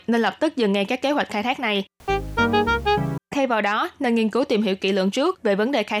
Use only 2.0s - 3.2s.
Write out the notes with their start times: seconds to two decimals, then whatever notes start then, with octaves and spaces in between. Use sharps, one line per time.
2.09 G#1 G4
2.38 G2 D#3 G3 A#3 A#4
2.53 G#4
2.67 C#2 A#4
2.87 G#4
2.97 C#3 E3 G3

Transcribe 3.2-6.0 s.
Thay vào đó, nên nghiên cứu tìm hiểu kỹ lưỡng trước về vấn đề khai